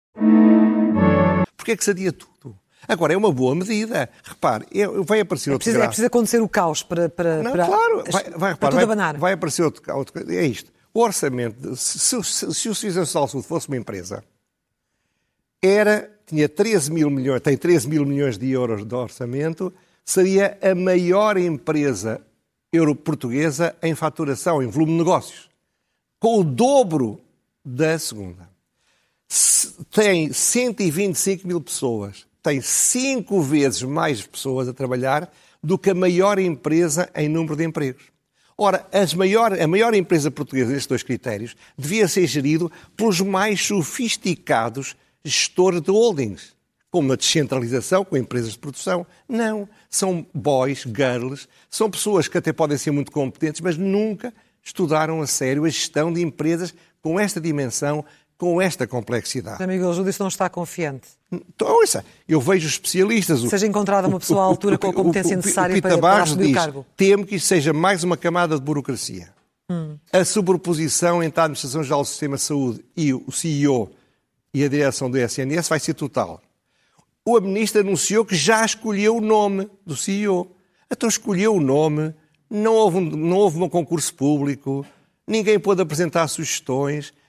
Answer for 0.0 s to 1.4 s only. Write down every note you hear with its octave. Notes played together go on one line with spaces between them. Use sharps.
A3 B3 D#4 E4
F#2 E3 F#3 D4 A4 C#5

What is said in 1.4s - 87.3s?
Porquê é que se adia tudo? Agora, é uma boa medida. Repare, vai aparecer é outro preciso, É preciso acontecer o caos para, para, Não, para, claro, vai, vai, tudo abanar. Vai aparecer outro, outro... É isto. O orçamento, se, se, se o Serviço Nacional de Saúde fosse uma empresa, era, tinha 13 mil milhões, tem 13 mil milhões de euros de orçamento, seria a maior empresa euro-portuguesa em faturação, em volume de negócios, com o dobro da segunda. Tem 125 mil pessoas tem cinco vezes mais pessoas a trabalhar do que a maior empresa em número de empregos. Ora, maior, a maior empresa portuguesa destes dois critérios devia ser gerido pelos mais sofisticados gestores de holdings, como na descentralização com empresas de produção. Não, são boys, girls, são pessoas que até podem ser muito competentes, mas nunca estudaram a sério a gestão de empresas com esta dimensão, com esta complexidade. Amigo Júlio, não está confiante. Então, ouça, eu vejo especialistas. Seja encontrada uma pessoa à altura com a competência necessária o, o, o, para, para assumir diz, o cargo. Temo que isso seja mais uma camada de burocracia. Hum. A sobreposição entre a Administração Geral do Sistema de Saúde e o CEO e a direção do SNS vai ser total. a ministra anunciou que já escolheu o nome do CEO. Então escolheu o nome, não houve, um, não houve um concurso público, ninguém pôde apresentar sugestões.